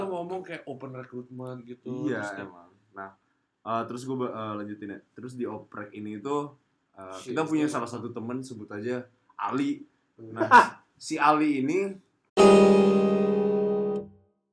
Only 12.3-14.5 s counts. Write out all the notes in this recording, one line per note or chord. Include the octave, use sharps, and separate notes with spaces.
C#2 D#3 G3 G#3 G#5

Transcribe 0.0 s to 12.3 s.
lu ngomong kayak open recruitment gitu. Iya terus kayak- emang. Nah, eh, terus gue lanjutin ya. Terus di oprek ini tuh eh, Shit, kita punya salah satu temen sebut aja Ali. Nah, si Ali ini